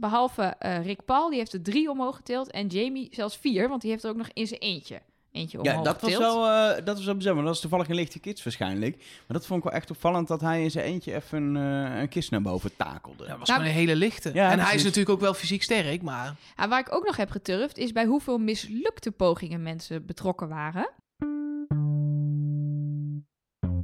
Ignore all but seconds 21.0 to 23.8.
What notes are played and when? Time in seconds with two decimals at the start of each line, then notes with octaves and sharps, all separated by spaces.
21.22 D4
21.71 D3
23.63 F2